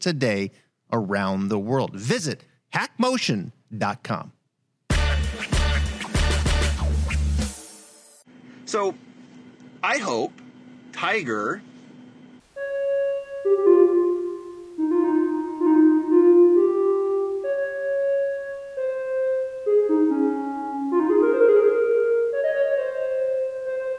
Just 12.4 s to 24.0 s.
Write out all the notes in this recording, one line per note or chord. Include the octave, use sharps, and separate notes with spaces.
C#5
G4
G4
F4
D#4
F4
D#4
F4
D#4
F4
G4
C#5
C5
G#4
D#4
C#4
F4
D#4
G#4
A#4
C5
A#4
G#4
A#4
C#5
D#5
C#5
C#5
C5
C5
C5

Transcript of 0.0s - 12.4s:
today around the world. Visit hackmotion.com. So I hope Tiger